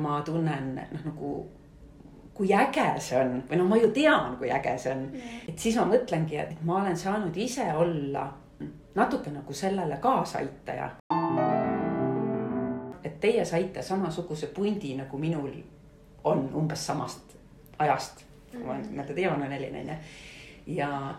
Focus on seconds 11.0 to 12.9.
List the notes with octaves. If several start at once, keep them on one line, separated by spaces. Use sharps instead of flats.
E3 A5 C6
C3
D#5 F#5
A3 E5 G5
C2
E3
C3
A3
B2
C2